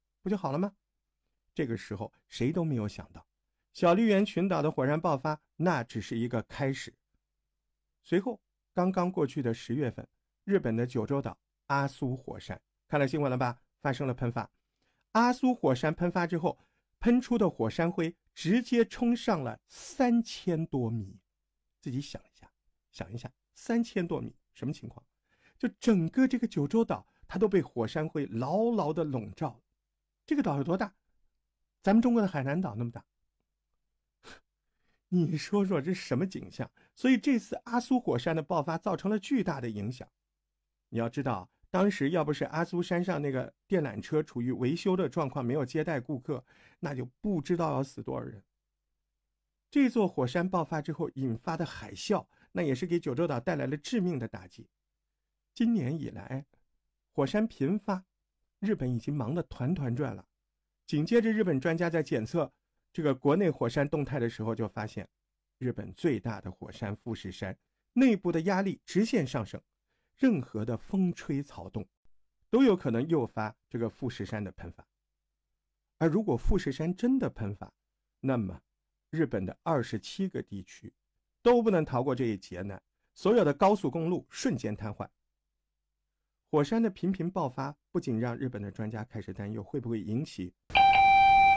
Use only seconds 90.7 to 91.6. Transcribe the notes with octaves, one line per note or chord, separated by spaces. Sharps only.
G5
G5